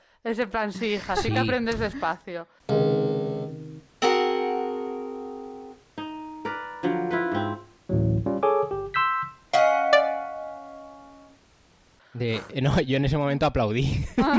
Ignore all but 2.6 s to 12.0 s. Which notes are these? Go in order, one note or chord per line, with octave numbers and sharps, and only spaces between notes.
C#2 C3 D#3
C4 F#4 G#4 A#4 F#5 A5
D#4
A#4 B4 D5
D3 F3 F#3
E4 F4 B4
G#2 C4
A1 D2 A2 F#3
G3 C#4 F4
G#4 A4 C#5 G#5 D6
G1 G4
C6 E6 G6 B6
C#4 D#5 F5 F#5
D5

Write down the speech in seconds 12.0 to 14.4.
De, eh, no, yo en ese momento aplaudí.